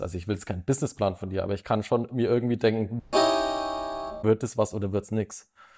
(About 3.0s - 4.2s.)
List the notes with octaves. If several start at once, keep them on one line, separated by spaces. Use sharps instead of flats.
C#4 D#4 E4 G4 C#5 D#5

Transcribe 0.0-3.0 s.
Also ich will jetzt keinen Businessplan von dir, aber ich kann schon mir irgendwie denken,